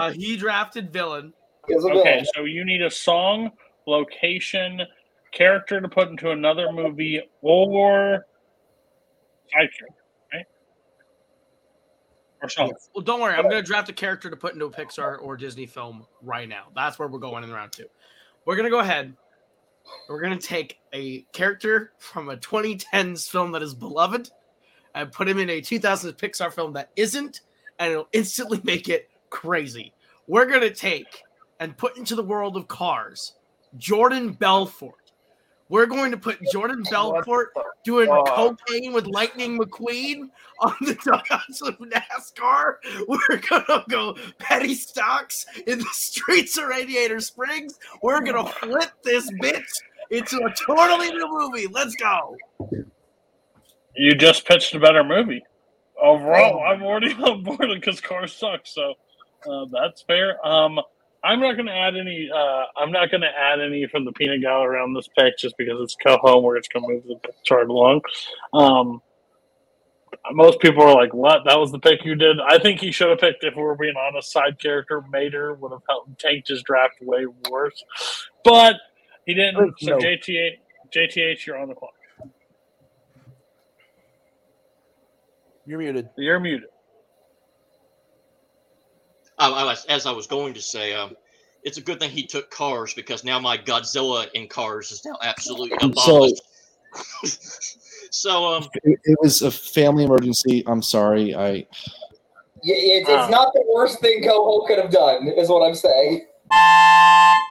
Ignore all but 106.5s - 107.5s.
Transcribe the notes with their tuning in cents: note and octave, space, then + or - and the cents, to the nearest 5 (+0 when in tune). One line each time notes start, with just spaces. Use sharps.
A5 +0 C6 +0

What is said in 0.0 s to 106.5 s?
Uh, he drafted villain. Okay, so you need a song, location, character to put into another movie, or side character, so. Well, don't worry. I'm going to draft a character to put into a Pixar or Disney film right now. That's where we're going in round two. We're going to go ahead. We're going to take a character from a 2010s film that is beloved and put him in a 2000s Pixar film that isn't, and it'll instantly make it crazy. We're going to take and put into the world of cars Jordan Belfort. We're going to put Jordan Belfort doing cocaine with Lightning McQueen on the dugouts of NASCAR. We're gonna go petty stocks in the streets of Radiator Springs. We're gonna flip this bitch into a totally new movie. Let's go. You just pitched a better movie. Overall, I'm already on board because cars suck, so uh, that's fair. Um, I'm not going to add any. Uh, I'm not going to add any from the peanut gallery around this pick just because it's Coho where it's going to move the chart along. Um, most people are like, "What? That was the pick you did?" I think he should have picked. If we were being honest, side character Mater would have helped tanked his draft way worse, but he didn't. So No. JTA, JTH, you're on the clock. You're muted. You're muted. I, I was, as I was going to say, um, it's a good thing he took Cars because now my Godzilla in Cars is now absolutely So- abolished. so, um, It, it was a family emergency. I'm sorry. I Y- It's, it's not the worst thing Coho could have done, is what I'm saying.